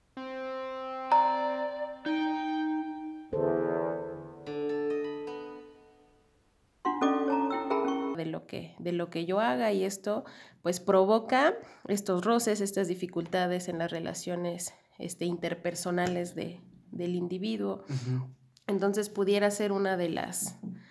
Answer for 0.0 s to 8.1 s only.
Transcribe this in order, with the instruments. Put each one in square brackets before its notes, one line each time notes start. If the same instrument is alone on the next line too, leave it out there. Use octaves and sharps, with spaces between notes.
[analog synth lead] C4
[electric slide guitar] D5 [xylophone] A#5
[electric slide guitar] D#4 [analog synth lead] G5
[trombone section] E2 [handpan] D3 A4 C5
[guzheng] D3
A4
D#5
B5
B3
[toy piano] D4 F4 F#5 C6
C#4 A4 D5 D#5 D6
C#5 A5 A#5
E4 G5 E6
G#4 A#4 E5 G5 A5 B5
C#4 C#6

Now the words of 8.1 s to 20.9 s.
de lo, que, de lo que yo haga y esto pues provoca estos roces, estas dificultades en las relaciones este, interpersonales de, del individuo. Entonces pudiera ser una de las,